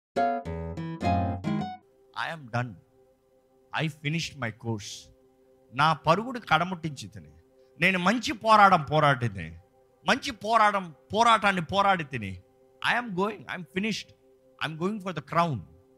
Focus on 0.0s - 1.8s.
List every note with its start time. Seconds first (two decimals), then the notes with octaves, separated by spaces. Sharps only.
0.16 B3 A4 C#5 F5
0.45 E2
0.77 E3
1.01 F#2 A2 C4 D#5 F5 G#5
1.44 D#3 G#3 E4
1.61 F#5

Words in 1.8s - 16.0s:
I'm done I finished my course నా పరుగుడు కడముట్టించి తిని నేను మంచి పోరాటం పోరాటి మంచి పోరాటం పోరాటాన్ని పోరాడి తిని I'm going I'm finished I'm going for the crown